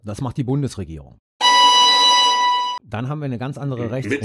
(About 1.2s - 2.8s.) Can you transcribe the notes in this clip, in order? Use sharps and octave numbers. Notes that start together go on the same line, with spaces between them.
B5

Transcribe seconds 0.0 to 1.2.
Das macht die Bundesregierung.